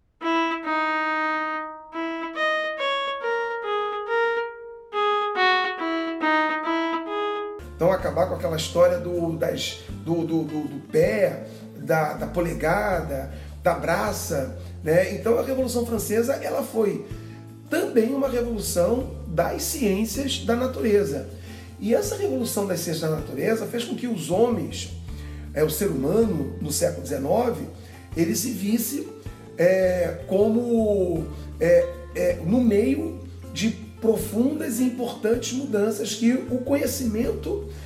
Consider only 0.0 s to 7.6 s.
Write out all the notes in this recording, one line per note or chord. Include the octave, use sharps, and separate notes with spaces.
E4
D#4
E4
D#5
C#5
A#4
G#4
A#4
G#4
F#4
E4
D#4
E4
G#4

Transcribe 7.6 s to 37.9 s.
então acabar com aquela história do, das, do, do, do, do pé, da, da polegada, da braça. Né? Então a Revolução Francesa ela foi também uma revolução das ciências da natureza. E essa revolução das ciências da natureza fez com que os homens, é, o ser humano no século XIX, ele se visse é, como é, é, no meio de profundas e importantes mudanças que o conhecimento